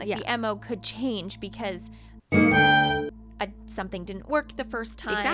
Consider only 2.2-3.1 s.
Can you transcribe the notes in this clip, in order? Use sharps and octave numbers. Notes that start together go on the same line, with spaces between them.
D#3 A#3 C#7
D2 G5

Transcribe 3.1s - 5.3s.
a, something didn't work the first time